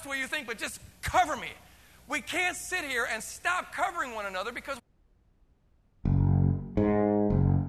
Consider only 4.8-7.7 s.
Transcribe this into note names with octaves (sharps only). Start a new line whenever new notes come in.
F#1
G#2
F#1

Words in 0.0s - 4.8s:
way you think, but just cover me. We can't sit here and stop covering one another because